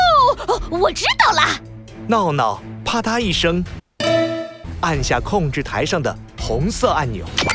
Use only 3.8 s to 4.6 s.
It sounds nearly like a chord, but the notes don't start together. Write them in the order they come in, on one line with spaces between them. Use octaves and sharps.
D5 E4 E5